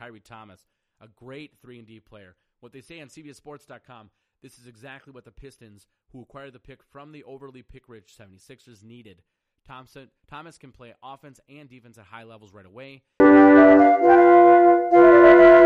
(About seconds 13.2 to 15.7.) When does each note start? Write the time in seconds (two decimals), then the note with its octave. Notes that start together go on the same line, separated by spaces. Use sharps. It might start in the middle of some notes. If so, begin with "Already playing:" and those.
Already playing: D4 G4 B4
13.34 G5
13.56 E5
13.79 F5
14.01 F4 B4 F5
14.09 G5
14.18 F5
14.91 F4 B4 F5
15.02 E5
15.12 D5
15.22 E5
15.37 E5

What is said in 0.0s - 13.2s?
Khyri Thomas, a great 3 and D player. What they say on CBSSports.com, this is exactly what the Pistons, who acquired the pick from the overly pick-rich 76ers, needed. Thompson, Thomas can play offense and defense at high levels right away.